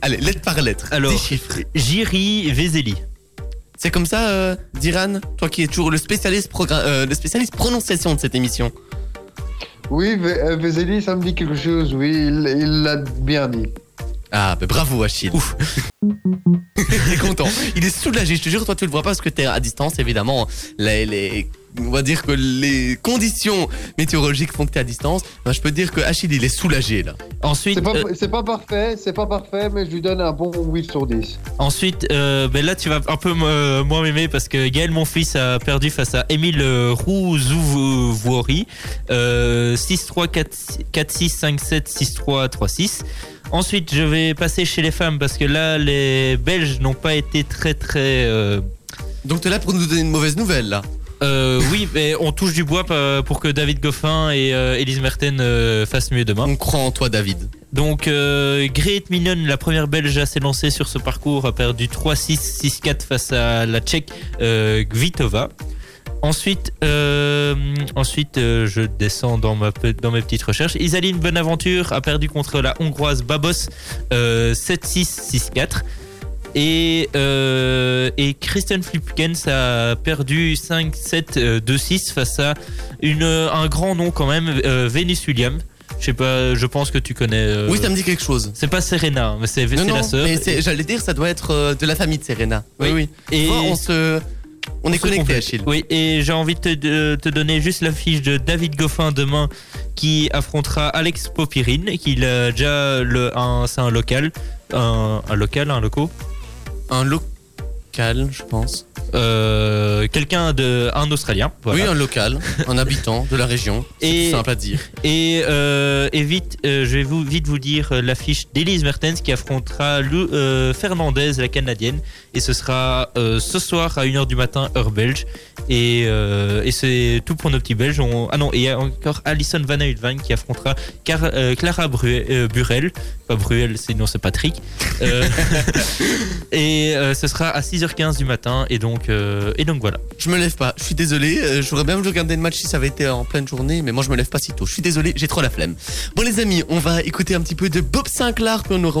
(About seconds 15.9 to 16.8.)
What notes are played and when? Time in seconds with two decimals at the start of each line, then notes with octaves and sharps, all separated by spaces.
16.03 G#3
16.25 F#3
16.46 F3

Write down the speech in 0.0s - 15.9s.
Allez, lettre par lettre. Alors. Jiri Vezeli. C'est comme ça, euh, Diran Toi qui es toujours le spécialiste, euh, le spécialiste prononciation de cette émission. Oui, euh, Vezeli, ça me dit quelque chose, oui, il il l'a bien dit. Ah, bah bravo Achille. Ouf.